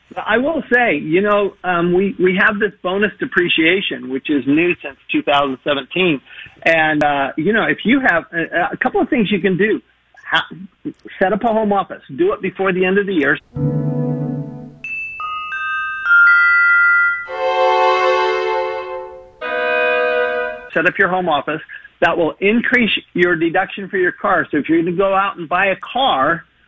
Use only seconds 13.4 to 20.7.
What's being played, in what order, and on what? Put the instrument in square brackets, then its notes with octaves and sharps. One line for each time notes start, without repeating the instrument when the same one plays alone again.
[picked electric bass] D3 [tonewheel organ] D#3 C#4 [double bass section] A3 B3
[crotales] E7
D#6
G6
F6
B6
B6
[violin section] F#4 A4 C5
[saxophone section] A#3 B3 D#4 B4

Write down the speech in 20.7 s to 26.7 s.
Set up your home office. that will increase your deduction for your car. So if you're going to go out and buy a car,